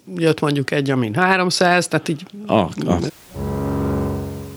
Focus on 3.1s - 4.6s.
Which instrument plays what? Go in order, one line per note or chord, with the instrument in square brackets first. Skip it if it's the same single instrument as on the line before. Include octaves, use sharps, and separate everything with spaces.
[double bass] C#2 F#2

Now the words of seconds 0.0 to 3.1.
jött mondjuk egy, amin 300, tehát így ah, ah.